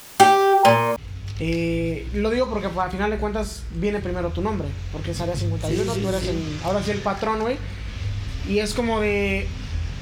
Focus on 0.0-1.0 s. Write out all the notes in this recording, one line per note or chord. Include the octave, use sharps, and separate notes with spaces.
G4
A#2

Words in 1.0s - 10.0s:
eh, lo digo porque pues, al final de cuentas viene primero tu nombre, porque es área 51, Sí, sí, tú eres sí. el, ahora sí el patrón, güey. Y es como de,